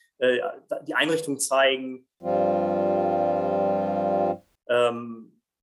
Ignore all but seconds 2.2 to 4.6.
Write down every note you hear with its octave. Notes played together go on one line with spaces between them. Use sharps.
G2 F3 G3 C4 F4